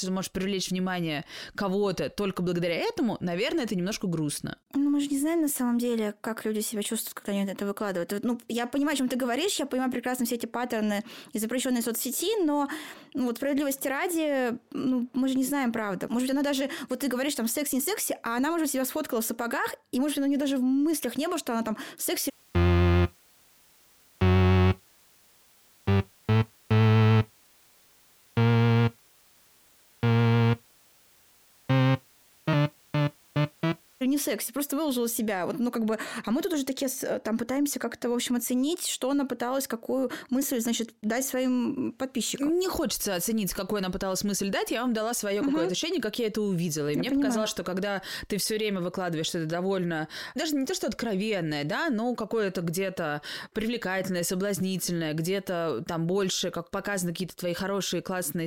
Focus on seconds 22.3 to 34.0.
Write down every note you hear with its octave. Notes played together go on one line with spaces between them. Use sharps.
F2
F#2
G2
A2
A2
A#2
A#2
C3
D#3
D3
D3
D3
E3